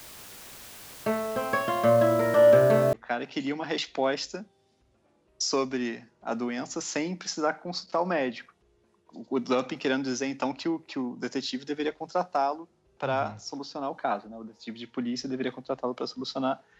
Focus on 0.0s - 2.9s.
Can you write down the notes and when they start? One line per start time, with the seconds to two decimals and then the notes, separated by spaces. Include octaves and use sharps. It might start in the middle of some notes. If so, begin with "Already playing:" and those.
1.06 A3
1.36 C4
1.53 C#5
1.68 F4
1.83 A#2
2.01 E4
2.19 A#4
2.34 D4
2.53 C3
2.70 A3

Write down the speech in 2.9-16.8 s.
O cara queria uma resposta sobre a doença sem precisar consultar o médico. O Dumping querendo dizer então que o, que o detetive deveria contratá-lo para uhum. solucionar o caso. Né? O detetive de polícia deveria contratá-lo para solucionar,